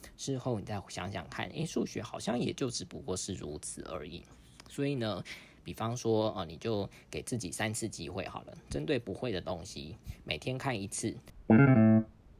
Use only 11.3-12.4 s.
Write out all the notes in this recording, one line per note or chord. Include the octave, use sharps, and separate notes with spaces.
A2
C#3
C3
A2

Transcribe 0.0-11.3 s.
事后你再想想看，诶，数学好像也就只不过是如此而已。所以呢，比方说，哦，你就给自己三次机会好了。针对不会的东西，每天看一次。